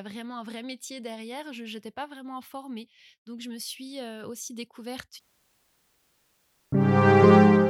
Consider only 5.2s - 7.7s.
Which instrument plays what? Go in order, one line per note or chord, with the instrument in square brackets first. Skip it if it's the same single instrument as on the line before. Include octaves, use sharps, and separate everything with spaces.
[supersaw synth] G#2 G4 [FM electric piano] C#3 G3
[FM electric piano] F3 G#3 C5